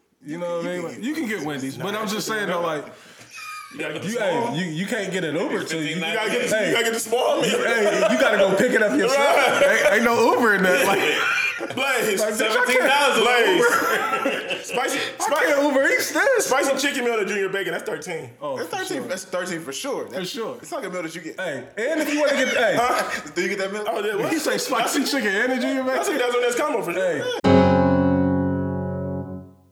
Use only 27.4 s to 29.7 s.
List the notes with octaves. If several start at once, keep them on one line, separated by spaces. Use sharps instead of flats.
F#2 C#3 F#3 C4 G#4